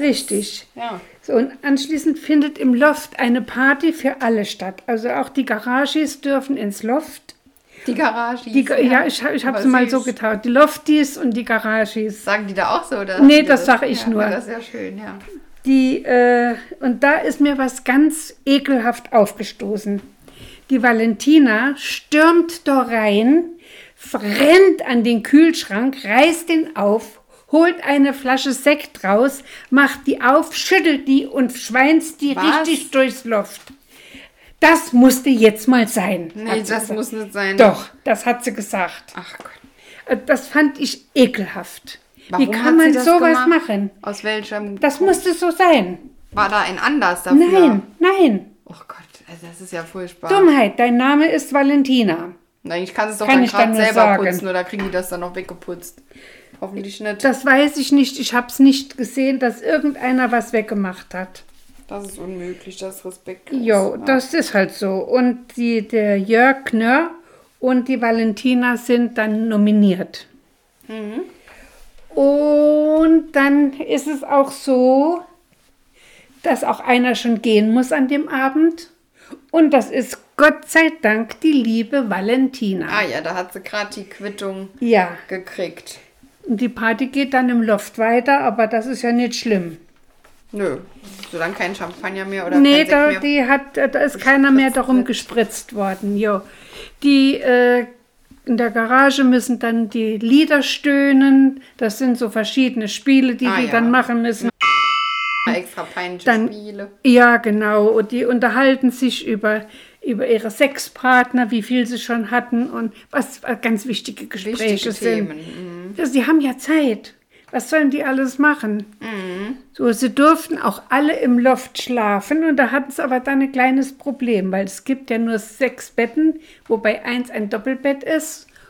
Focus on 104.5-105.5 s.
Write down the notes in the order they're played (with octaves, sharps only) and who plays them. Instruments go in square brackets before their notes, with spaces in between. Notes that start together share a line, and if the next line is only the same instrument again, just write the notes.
[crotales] D6 E6 C7 C#7 D#7 F#7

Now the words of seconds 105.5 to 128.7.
Immer extra peinliche Dann- Spiele. Ja, genau. Und die unterhalten sich über, über ihre Sexpartner, wie viel sie schon hatten und was ganz wichtige Gespräche Wichtige sind. Mhm. Ja, Sie haben ja Zeit. Was sollen die alles machen? Mhm. So, sie durften auch alle im Loft schlafen und da hatten sie aber dann ein kleines Problem, weil es gibt ja nur sechs Betten, wobei eins ein Doppelbett ist